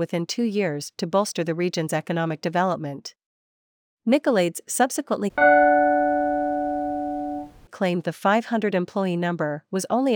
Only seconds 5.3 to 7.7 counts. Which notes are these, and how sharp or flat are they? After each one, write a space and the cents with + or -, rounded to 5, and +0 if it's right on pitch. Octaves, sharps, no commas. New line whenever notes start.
D4 -10 F#5 +0